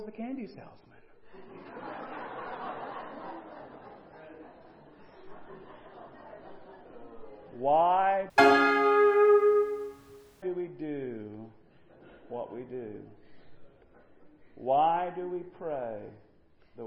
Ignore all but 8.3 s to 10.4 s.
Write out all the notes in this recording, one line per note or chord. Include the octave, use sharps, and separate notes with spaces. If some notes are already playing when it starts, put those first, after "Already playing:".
C#4 G#4 F5 G#5